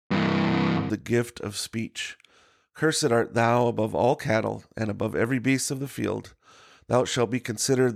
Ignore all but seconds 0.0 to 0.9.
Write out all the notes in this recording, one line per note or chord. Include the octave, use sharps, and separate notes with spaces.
G2 E3